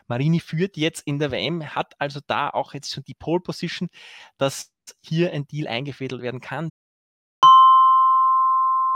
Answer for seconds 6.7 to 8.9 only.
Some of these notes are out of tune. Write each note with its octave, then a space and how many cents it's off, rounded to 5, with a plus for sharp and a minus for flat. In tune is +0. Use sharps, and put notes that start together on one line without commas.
C6 +0 E6 -10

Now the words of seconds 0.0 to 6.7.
Marini führt jetzt in der WM, hat also da auch jetzt schon die Pole Position, dass hier ein Deal eingefädelt werden kann.